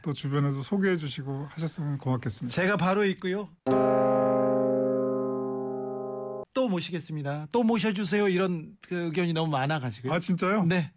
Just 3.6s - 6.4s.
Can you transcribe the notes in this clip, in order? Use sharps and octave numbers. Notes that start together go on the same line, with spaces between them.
C3 G#3